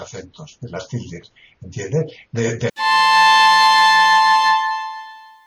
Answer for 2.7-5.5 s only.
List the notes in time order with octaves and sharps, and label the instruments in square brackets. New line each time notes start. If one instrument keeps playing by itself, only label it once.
[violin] A5 C6